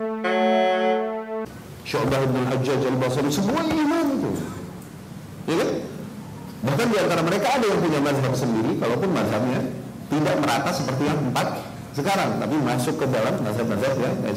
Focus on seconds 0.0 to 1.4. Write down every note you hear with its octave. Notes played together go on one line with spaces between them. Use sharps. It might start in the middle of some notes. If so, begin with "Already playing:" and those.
Already playing: A3
F#3
A3